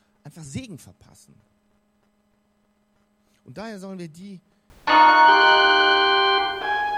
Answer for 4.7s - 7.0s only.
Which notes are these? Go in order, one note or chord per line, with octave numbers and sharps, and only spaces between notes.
D4 D#4 F4 C#6 F#6
G4 G5 C6
G#5